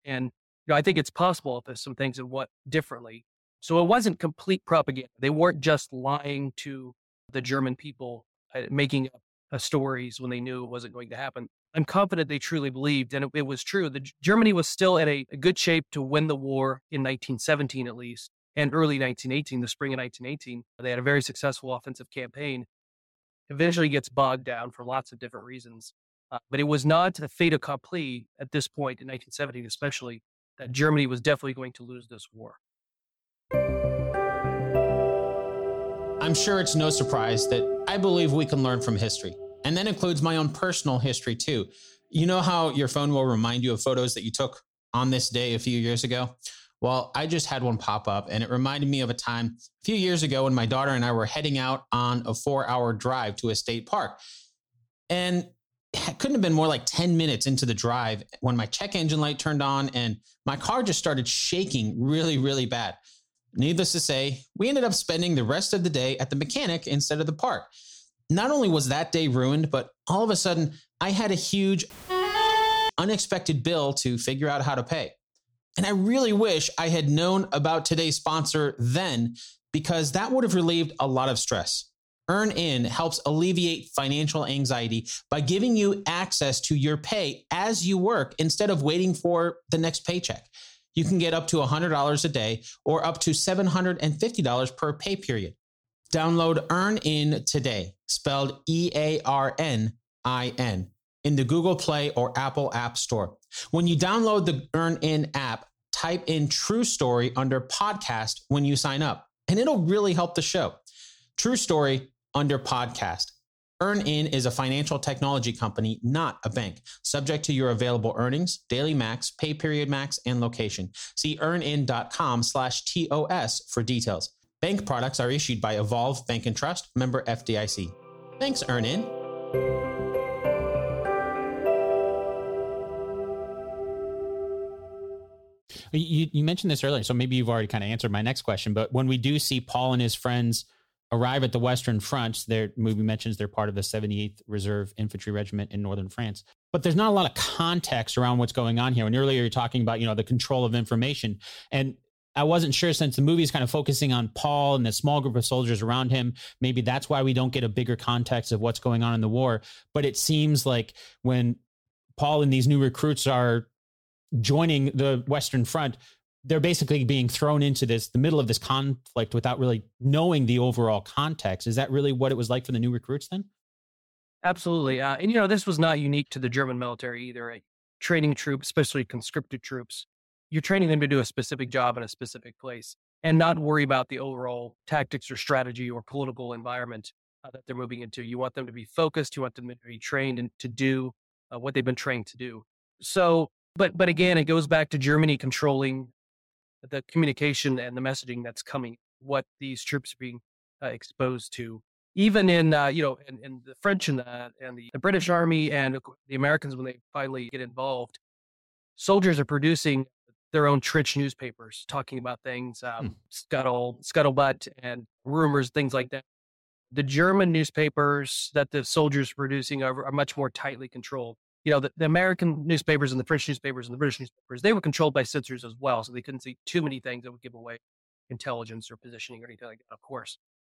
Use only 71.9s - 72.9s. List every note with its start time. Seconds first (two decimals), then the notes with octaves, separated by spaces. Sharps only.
72.10 F#4
72.23 G#4
72.36 A4
72.49 A4
72.62 A4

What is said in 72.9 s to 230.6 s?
unexpected bill to figure out how to pay. And I really wish I had known about today's sponsor then because that would have relieved a lot of stress. EarnIn helps alleviate financial anxiety by giving you access to your pay as you work instead of waiting for the next paycheck. You can get up to $100 a day or up to $750 per pay period. Download EarnIn today, spelled E A R N I N, in the Google Play or Apple App Store. When you download the EarnIn app, type in True Story under podcast when you sign up, and it'll really help the show. True Story under podcast. EarnIn is a financial technology company, not a bank, subject to your available earnings, daily max, pay period max, and location. See earnin.com slash TOS for details. Bank products are issued by Evolve Bank and Trust, member FDIC. Thanks, Earn EarnIn. You, you mentioned this earlier, so maybe you've already kind of answered my next question. But when we do see Paul and his friends arrive at the Western Front, their movie mentions they're part of the 78th Reserve Infantry Regiment in northern France. But there's not a lot of context around what's going on here. And earlier you're talking about, you know, the control of information. And I wasn't sure since the movie is kind of focusing on Paul and the small group of soldiers around him. Maybe that's why we don't get a bigger context of what's going on in the war. But it seems like when Paul and these new recruits are joining the Western Front, they're basically being thrown into this the middle of this conflict without really knowing the overall context. Is that really what it was like for the new recruits then? Absolutely, uh, and you know this was not unique to the German military either. Training troops, especially conscripted troops, you're training them to do a specific job in a specific place and not worry about the overall tactics or strategy or political environment uh, that they're moving into. You want them to be focused. You want them to be trained and to do uh, what they've been trained to do. So, but, but again, it goes back to Germany controlling the communication and the messaging that's coming, what these troops are being uh, exposed to. Even in, uh, you know, in, in, the French and the, and the, the British army and the Americans, when they finally get involved, soldiers are producing their own trench newspapers talking about things, um, hmm. scuttle, scuttlebutt, and rumors, things like that. The German newspapers that the soldiers are producing are, are much more tightly controlled. You know, the, the, American newspapers and the French newspapers and the British newspapers, they were controlled by censors as well. So they couldn't see too many things that would give away intelligence or positioning or anything like that, of course.